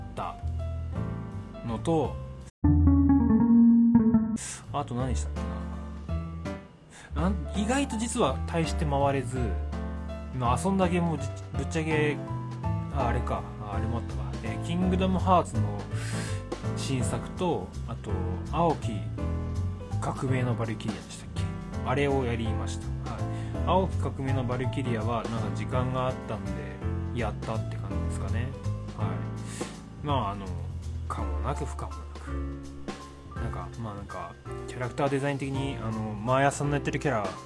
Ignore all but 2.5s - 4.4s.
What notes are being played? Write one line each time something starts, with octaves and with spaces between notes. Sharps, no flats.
E2 D3 D4
C#4
C#4
A#3
A3
A#3
A#3
A3
A3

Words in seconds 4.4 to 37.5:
あと何したっけな。意外と実は大して回れず今遊んだゲームもぶっちゃけあれか。あれもあったわ、えーキングダムハーツの新作とあと青き革命のバルキリアでしたっけ。あれをやりました、はい、青き革命のバルキリアはなんか時間があったのでやったって感じですかね。はい。まああの可もなく不可もなく。なんかまあなんかキャラクターデザイン的にあの毎朝のやってるキャラ